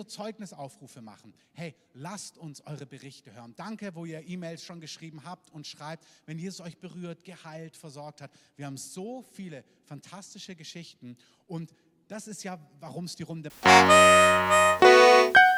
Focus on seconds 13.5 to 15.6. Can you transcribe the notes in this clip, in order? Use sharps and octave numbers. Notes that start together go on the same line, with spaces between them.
F#2 A#3 C#4 F#4
D#5
D#5
A3 B3 F#4 B4
F#5 G6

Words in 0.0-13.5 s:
Zeugnisaufrufe machen, hey, lasst uns eure Berichte hören. Danke, wo ihr E-Mails schon geschrieben habt und schreibt, wenn Jesus euch berührt, geheilt, versorgt hat. Wir haben so viele fantastische Geschichten und das ist ja, warum es die Runde